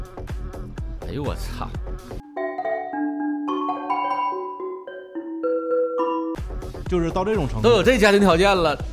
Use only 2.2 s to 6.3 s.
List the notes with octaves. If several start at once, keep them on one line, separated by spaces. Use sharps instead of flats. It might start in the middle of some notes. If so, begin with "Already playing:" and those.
Already playing: D4
F#4 E5 G5
F#5
A4 E5 G5
D4
D4
F#4 A5 C#6
F#5 A5
C#5
G5 B5
C#5
G5 B5
F#4
F#4
C#5
E4
B4
B4
E4 B5 D6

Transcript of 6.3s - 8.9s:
就是到这种程度。都有这家庭条件了，